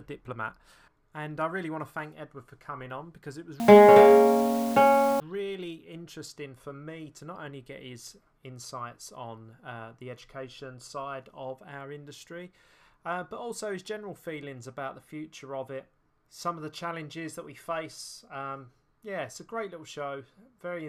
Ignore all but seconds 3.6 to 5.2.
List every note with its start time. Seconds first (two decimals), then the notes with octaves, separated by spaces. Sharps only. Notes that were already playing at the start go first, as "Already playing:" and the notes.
Already playing: A#3
3.68 G#3
3.88 C#4
3.96 A#3
4.76 C#4